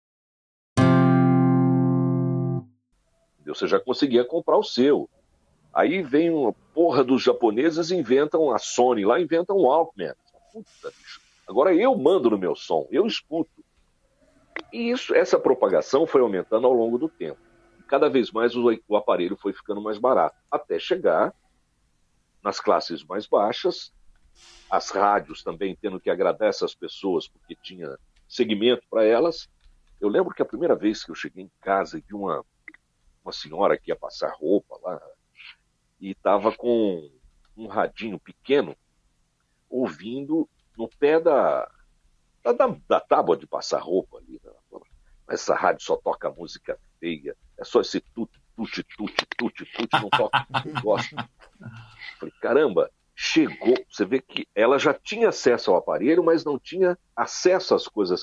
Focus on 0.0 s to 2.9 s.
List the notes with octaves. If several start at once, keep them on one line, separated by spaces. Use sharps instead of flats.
C3 F3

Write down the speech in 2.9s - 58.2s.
Você já conseguia comprar o seu. Aí vem uma porra dos japoneses inventam a Sony lá, inventam o Walkman. Puta, bicho. Agora eu mando no meu som, eu escuto. E isso, essa propagação foi aumentando ao longo do tempo. E cada vez mais o, o aparelho foi ficando mais barato, até chegar nas classes mais baixas, as rádios também tendo que agradar essas pessoas, porque tinha segmento para elas. Eu lembro que a primeira vez que eu cheguei em casa e vi uma, uma senhora que ia passar roupa lá e estava com um radinho pequeno ouvindo no pé da, da, da tábua de passar roupa ali. Né? Essa rádio só toca música feia, é só esse tute, tute, tute, tute, tute, não toca o que eu gosto. Falei, caramba, chegou. Você vê que ela já tinha acesso ao aparelho, mas não tinha acesso às coisas